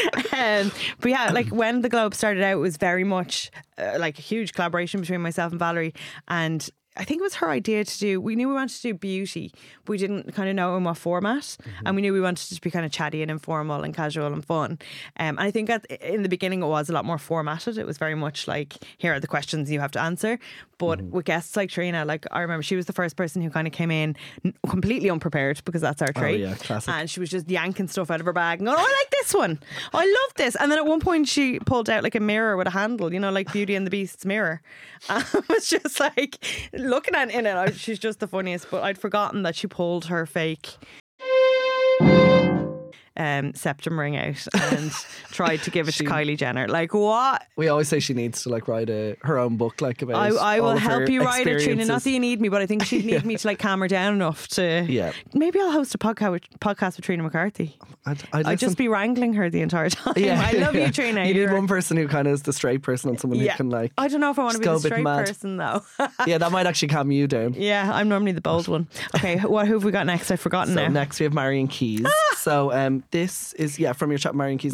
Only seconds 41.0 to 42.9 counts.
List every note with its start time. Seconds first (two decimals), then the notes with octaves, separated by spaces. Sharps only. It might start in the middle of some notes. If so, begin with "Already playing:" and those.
41.23 C5
42.00 G#1 F#2 C#3 F3 C5